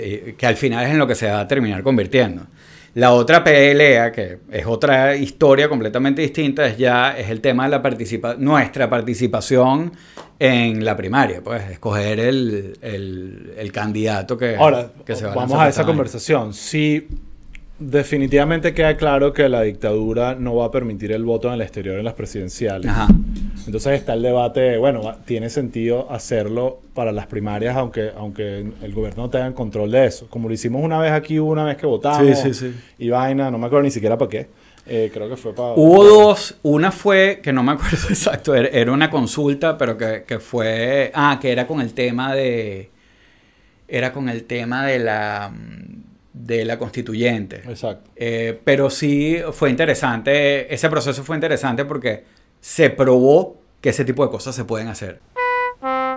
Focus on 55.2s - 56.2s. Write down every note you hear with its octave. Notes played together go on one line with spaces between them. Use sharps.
B4
C4